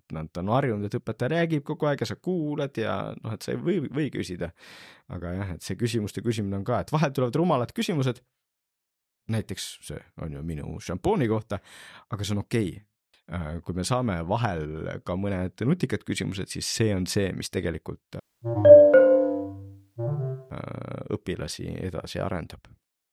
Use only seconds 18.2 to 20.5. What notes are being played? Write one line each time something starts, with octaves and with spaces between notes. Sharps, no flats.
A#2
G#2
G2 D5
C5
A#2
D3
C3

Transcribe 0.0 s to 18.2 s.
et nad on harjunud, et õpetaja räägib kogu aeg ja sa kuulad ja noh, et sa ei või, või küsida. aga jah, et see küsimuste küsimine on ka, et vahel tulevad rumalad küsimused. näiteks see on ju minu šampooni kohta, aga see on okei okay äh, kui me saame vahel ka mõned nutikad küsimused, siis see on see, mis tegelikult